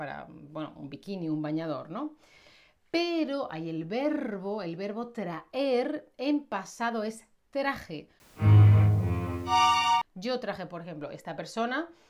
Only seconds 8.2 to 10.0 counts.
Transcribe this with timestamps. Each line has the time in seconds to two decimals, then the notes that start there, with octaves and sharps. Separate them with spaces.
8.40 E2 G#2 D#3
8.96 F2
9.49 F#5 A#5 D6